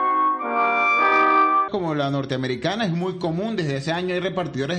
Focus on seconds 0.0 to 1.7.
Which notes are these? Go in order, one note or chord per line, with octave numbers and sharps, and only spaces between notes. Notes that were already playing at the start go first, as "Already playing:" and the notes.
Already playing: C4 D#4 F#4 C#6
G3 A#3 D4 F4 D6
B3 D#4 G4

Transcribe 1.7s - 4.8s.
como la norteamericana es muy común, desde ese año hay repartidores